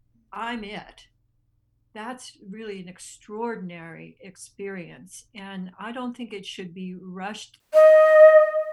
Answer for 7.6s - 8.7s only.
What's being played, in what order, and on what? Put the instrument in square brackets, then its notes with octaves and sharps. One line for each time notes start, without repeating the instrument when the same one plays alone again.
[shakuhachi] D#5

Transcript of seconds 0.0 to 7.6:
I'm it, that's really an extraordinary experience. And I don't think it should be rushed